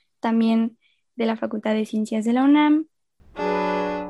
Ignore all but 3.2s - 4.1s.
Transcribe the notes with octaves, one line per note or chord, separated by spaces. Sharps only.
F#3 D4 G#4 B4